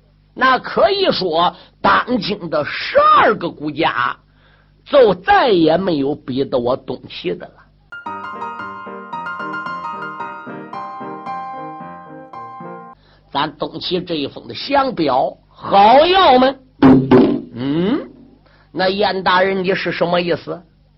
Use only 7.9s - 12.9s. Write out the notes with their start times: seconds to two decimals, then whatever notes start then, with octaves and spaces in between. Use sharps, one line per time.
7.92 F6
8.06 G2 A#5 D#6
8.24 C6 F6
8.33 G3 A#3
8.41 A#5 D#6
8.59 G2 C6 F6
8.86 G3 A#3
9.13 F2 A#5 D#6
9.26 C6 F6
9.39 D#3 G3 C6 F6
9.53 C6 F6
9.66 F2 C6 F6
9.84 A#5 D#6
9.93 D#3 G3
10.02 C6 F6
10.19 C2 A#5 D#6
10.46 C3 D#3 G3 A#3
10.73 C2 G5 C6
11.00 C3 D#3 G3 A#3
11.26 F2 G5 C6
11.53 D#3 C4
11.80 F2
12.06 D#3 C4
12.33 A#2 G5 C6
12.60 F3 A#3